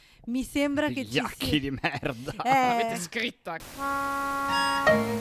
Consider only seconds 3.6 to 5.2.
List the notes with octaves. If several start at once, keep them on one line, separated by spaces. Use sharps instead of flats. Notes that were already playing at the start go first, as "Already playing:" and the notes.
C#4
A#5 G#6
A2 A#3 D#5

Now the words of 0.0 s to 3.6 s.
mi sembra che ci Vigliacchi sia... di merda. Eh, L'avete scritta?